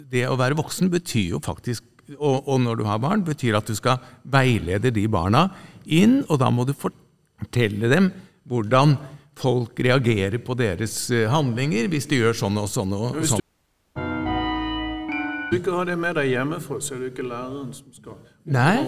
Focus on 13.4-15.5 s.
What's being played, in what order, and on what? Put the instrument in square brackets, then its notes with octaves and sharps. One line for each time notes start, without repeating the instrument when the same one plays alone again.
[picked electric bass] F2 [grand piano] B2 [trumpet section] C4 F5 [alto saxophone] D#4
[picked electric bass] A1 [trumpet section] D#5 B5 [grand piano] F#5
[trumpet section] C4 F#5 [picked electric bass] D4 [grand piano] C#7 D7